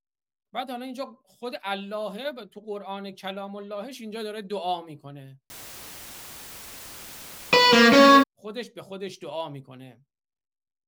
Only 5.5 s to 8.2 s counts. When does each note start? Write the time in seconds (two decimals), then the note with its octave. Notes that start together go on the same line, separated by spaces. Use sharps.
7.54 B4
7.73 A#3
7.93 C#4